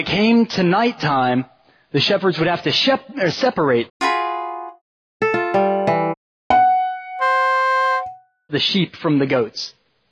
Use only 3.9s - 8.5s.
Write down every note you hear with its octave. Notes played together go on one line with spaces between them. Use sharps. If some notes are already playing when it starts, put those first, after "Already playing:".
F4 F#4 G#4 B5
A4
F4
G3
E3
F#5
C5